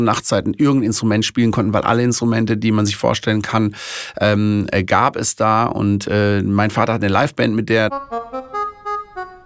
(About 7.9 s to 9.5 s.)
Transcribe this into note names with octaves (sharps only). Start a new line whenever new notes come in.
C#4
A#3
C4
G#4
G#4
F#4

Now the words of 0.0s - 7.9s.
Nachtzeiten irgendein Instrument spielen konnten, weil alle Instrumente, die man sich vorstellen kann, ähm, äh, gab es da und äh, mein Vater hat eine Liveband, mit der er